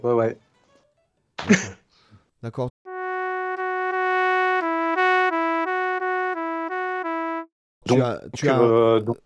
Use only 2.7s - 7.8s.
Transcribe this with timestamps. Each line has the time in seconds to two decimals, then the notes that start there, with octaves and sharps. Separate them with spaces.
2.88 F#4
3.57 F#4
3.92 F#4
4.62 E4
4.96 F#4
5.31 E4
5.66 F#4
6.01 F#4
6.35 E4
6.70 F#4
7.04 E4